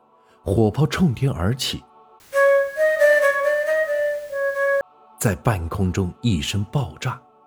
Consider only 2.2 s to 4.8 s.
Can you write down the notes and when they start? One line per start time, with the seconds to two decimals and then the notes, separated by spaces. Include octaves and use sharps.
2.34 C#5
2.77 D#5
2.99 D5
3.22 C#5
3.43 D5
3.65 D#5
3.86 D5
4.30 C#5
4.54 C#5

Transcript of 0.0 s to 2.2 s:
火炮冲天而起，